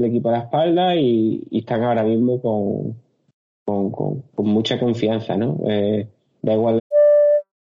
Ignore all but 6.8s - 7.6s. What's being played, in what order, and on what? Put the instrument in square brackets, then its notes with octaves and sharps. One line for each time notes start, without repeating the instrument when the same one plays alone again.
[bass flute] D5